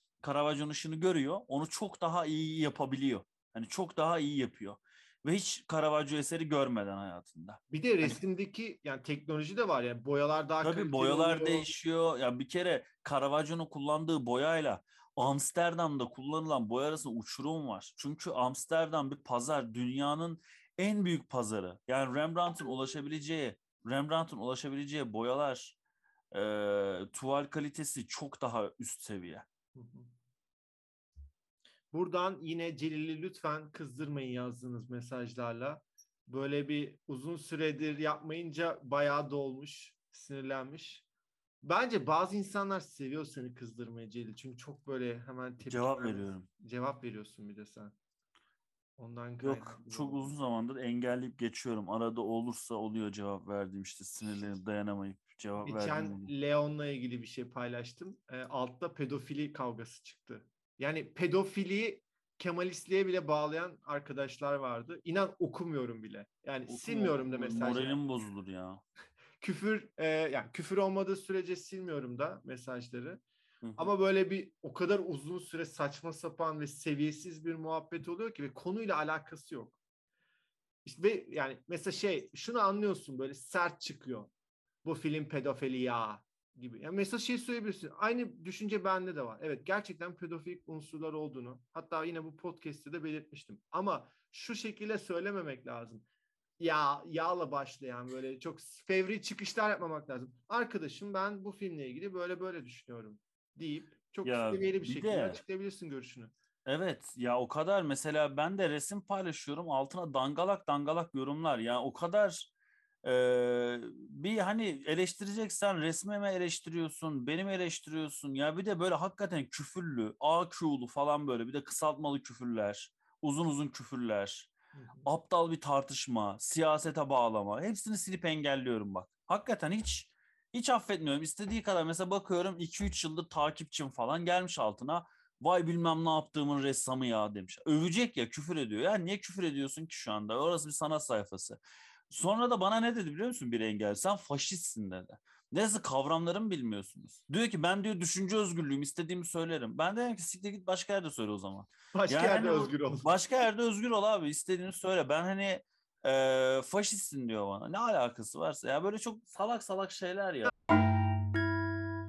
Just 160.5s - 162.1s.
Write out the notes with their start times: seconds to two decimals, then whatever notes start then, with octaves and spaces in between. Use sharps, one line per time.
160.69 G2 A3 D#4 E4 E5 G5 A#5
161.34 E4 G#6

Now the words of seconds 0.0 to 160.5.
Caravaggio'nun ışını görüyor. Onu çok daha iyi yapabiliyor. Hani çok daha iyi yapıyor. Ve hiç Caravaggio eseri görmeden hayatında. Bir de hani resimdeki hani, yani teknoloji de var yani boyalar daha Tabii boyalar oluyor. değişiyor. Ya yani bir kere Caravaggio'nun kullandığı boyayla Amsterdam'da kullanılan boya arasında uçurum var. Çünkü Amsterdam bir pazar, dünyanın en büyük pazarı. Yani Rembrandt'ın ulaşabileceği, Rembrandt'ın ulaşabileceği boyalar, e, tuval kalitesi çok daha üst seviye. Buradan yine Celil'i lütfen kızdırmayın yazdığınız mesajlarla. Böyle bir uzun süredir yapmayınca bayağı dolmuş, sinirlenmiş. Bence bazı insanlar seviyor seni kızdırmayı Celil. Çünkü çok böyle hemen tepki Cevap veriyorum. Cevap veriyorsun bir de sen. Ondan Yok çok uzun zamandır engelleyip geçiyorum. Arada olursa oluyor cevap verdiğim işte sinirlenip dayanamayıp cevap Geçen. Leon'la ilgili bir şey paylaştım. E, altta pedofili kavgası çıktı. Yani pedofili Kemalistliğe bile bağlayan arkadaşlar vardı. İnan okumuyorum bile. Yani Okuma, silmiyorum da mesajları. Moralim bozulur ya. küfür e, yani küfür olmadığı sürece silmiyorum da mesajları. Hı-hı. Ama böyle bir o kadar uzun süre saçma sapan ve seviyesiz bir muhabbet oluyor ki ve konuyla alakası yok. İşte ve yani mesela şey şunu anlıyorsun böyle sert çıkıyor. Bu film pedofili ya gibi. Yani mesela şey söyleyebilirsin. Aynı düşünce bende de var. Evet gerçekten pedofilik unsurlar olduğunu hatta yine bu podcast'te de belirtmiştim. Ama şu şekilde söylememek lazım yağ, yağla başlayan böyle çok fevri çıkışlar yapmamak lazım. Arkadaşım ben bu filmle ilgili böyle böyle düşünüyorum deyip çok ya, seviyeli bir, bir şekilde de, açıklayabilirsin görüşünü. Evet ya o kadar mesela ben de resim paylaşıyorum altına dangalak dangalak yorumlar ya o kadar e, bir hani eleştireceksen resmimi eleştiriyorsun benim eleştiriyorsun ya bir de böyle hakikaten küfürlü AQ'lu falan böyle bir de kısaltmalı küfürler uzun uzun küfürler aptal bir tartışma, siyasete bağlama hepsini silip engelliyorum bak. Hakikaten hiç hiç affetmiyorum. İstediği kadar mesela bakıyorum 2-3 yıldır takipçim falan gelmiş altına. Vay bilmem ne yaptığımın ressamı ya demiş. Övecek ya küfür ediyor. Ya niye küfür ediyorsun ki şu anda? Orası bir sanat sayfası. Sonra da bana ne dedi biliyor musun bir engel? Sen faşistsin dedi. Neyse kavramlarımı bilmiyorsunuz. Diyor ki ben diyor düşünce özgürlüğüm istediğimi söylerim. Ben dedim ki siktir git başka yerde söyle o zaman. Başka Yani yerde hani özgür ol. Başka yerde özgür ol abi istediğini söyle. Ben hani e, faşistsin diyor bana. Ne alakası varsa ya böyle çok salak salak şeyler ya.